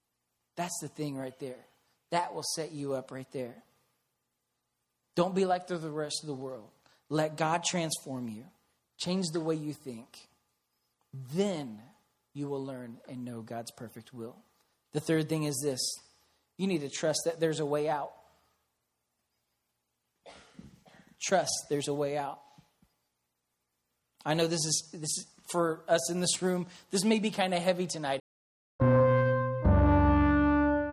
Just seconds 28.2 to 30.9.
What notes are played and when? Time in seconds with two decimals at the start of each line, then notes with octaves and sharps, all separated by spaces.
28.81 B2 C5
29.65 C#2 F#2 D4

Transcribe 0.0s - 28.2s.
That's the thing right there. That will set you up right there. Don't be like the rest of the world. Let God transform you, change the way you think. Then you will learn and know God's perfect will. The third thing is this you need to trust that there's a way out. Trust there's a way out. I know this is this is for us in this room. This may be kind of heavy tonight.